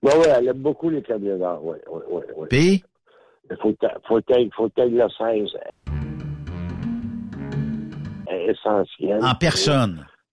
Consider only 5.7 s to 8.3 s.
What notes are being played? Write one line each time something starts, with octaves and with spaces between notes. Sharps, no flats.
D2
D#3
D3
F2
F1
A#3
G2
C#2
D2
D#4
D2
G2